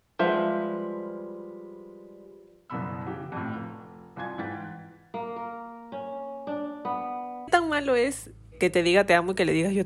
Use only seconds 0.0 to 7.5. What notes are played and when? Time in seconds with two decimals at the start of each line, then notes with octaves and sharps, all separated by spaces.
0.19 F3 G3 G#3 B4 C5 E5 F#5
2.70 F#1 C2 F#2 B2 B5 E6
3.07 C#3 E3 G4
3.32 F2 A2
3.56 F1
4.16 C2 F2 F4 G#5 G#6
4.38 G#2 E3 B4 G5 A6 B6
5.14 A#3
5.36 A#4
5.92 C#4
6.47 D4
6.85 B3